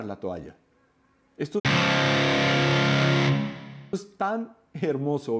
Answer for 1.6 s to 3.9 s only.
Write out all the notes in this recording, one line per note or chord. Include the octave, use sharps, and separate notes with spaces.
C#2 F3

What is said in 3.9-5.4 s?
es tan hermoso